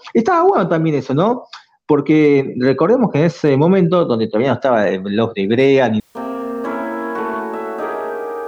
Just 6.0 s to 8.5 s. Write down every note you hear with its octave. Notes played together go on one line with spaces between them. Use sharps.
C3 A#3
C#4 E4 A#4
A3 F#4
E5
D#4 G4 G#4 A#4